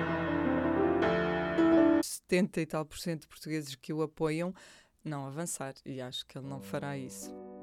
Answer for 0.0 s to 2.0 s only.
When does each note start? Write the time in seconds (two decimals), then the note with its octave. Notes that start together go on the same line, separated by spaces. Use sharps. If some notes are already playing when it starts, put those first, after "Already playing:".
Already playing: F1 F2 E3
0.08 E4
0.27 D4
0.45 C4
0.57 D4
0.64 E4
0.76 G4
0.83 F4
1.02 D2 D3 F3 A3 E4
1.58 E4
1.72 E4
1.77 D4